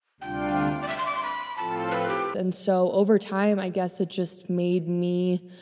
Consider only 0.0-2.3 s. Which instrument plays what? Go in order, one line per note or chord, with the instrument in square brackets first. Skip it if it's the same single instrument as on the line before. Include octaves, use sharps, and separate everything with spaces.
[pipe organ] D2 C3 G3 D4 F4 [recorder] G5
[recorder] D5
E5
C6
D6
C6
B5
[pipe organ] A2 F3 C4 F4 A4 [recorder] A5
[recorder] B4
G4